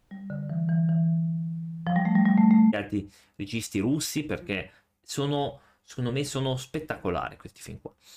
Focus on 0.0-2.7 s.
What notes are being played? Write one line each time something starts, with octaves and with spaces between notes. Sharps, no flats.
G3
D3
E3
E3
E3
F3
G3
A3
G3
G3
A3
A3